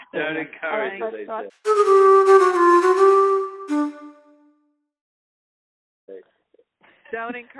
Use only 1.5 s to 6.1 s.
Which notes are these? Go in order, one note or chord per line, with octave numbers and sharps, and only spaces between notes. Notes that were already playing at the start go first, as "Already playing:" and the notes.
A4
G#4
G4
G4
F#4
F#4
F4
F#4
G4
D4